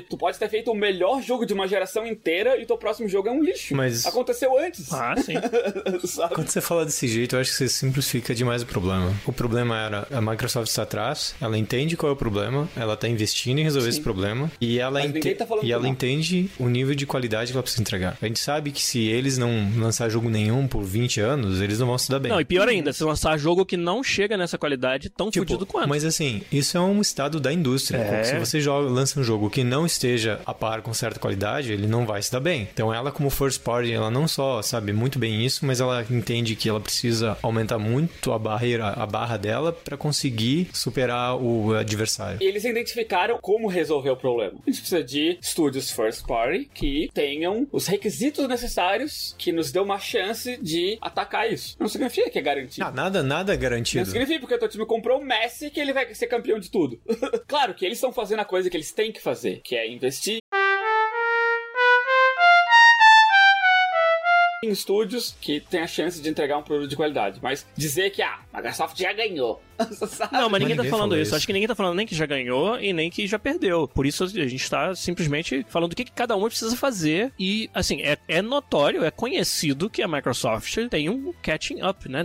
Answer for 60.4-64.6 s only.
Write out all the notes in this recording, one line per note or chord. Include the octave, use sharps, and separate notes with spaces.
G4
A4
A#4
B4
C5
F5
A#5
A5
G5
F#5
E5
F5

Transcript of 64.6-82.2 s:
em estúdios que têm a chance de entregar um produto de qualidade. Mas dizer que, ah, a Microsoft já ganhou. Não, mas ninguém, mas tá falando isso. isso. Acho que ninguém tá falando nem que já ganhou e nem que já perdeu. Por isso a gente tá simplesmente falando do que, que cada uma precisa fazer. E, assim, é, é notório, é conhecido que a Microsoft tem um catching up, né?